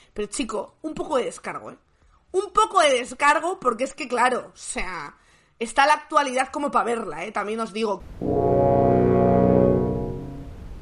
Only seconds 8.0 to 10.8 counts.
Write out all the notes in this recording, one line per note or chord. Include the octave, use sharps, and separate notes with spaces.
B1 F#2 C#3